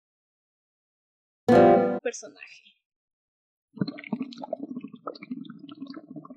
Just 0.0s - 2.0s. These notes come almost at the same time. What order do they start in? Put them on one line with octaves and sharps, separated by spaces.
B3 F3 G3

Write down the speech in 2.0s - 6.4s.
personaje.